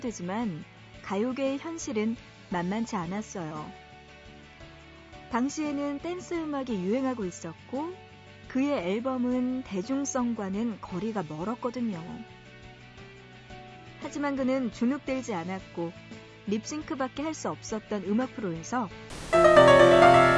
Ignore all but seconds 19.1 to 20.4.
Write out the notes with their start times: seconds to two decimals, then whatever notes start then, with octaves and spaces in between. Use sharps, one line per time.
19.33 F3 E5
19.44 D#5
19.56 C3 D5
19.68 C#5
19.79 F3 D5
19.91 E5
20.02 C3 F5
20.14 E5